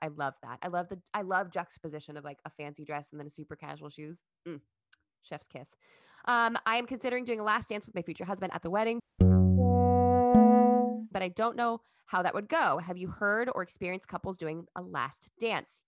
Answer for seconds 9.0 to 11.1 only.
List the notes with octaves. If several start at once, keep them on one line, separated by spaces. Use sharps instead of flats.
F#2
B3
A3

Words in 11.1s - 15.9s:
but I don't know how that would go. Have you heard or experienced couples doing a last dance?